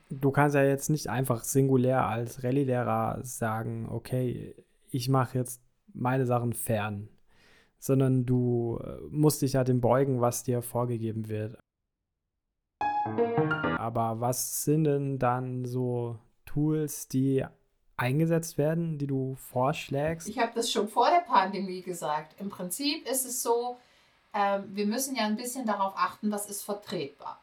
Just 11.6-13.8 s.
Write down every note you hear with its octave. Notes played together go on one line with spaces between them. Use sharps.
G#5
A2
A#3
D#3
F6
E2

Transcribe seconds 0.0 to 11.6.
Du kannst ja jetzt nicht einfach singulär als Rallye-Lehrer sagen, okay, ich mache jetzt meine Sachen fern, sondern du äh, musst dich ja dem beugen, was dir vorgegeben wird.